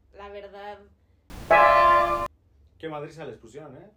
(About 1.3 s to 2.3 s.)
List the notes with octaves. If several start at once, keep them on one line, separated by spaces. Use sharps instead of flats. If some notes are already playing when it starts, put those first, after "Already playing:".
F4 D5 E5 G#5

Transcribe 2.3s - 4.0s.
Qué madriza les pusieron, ¿eh?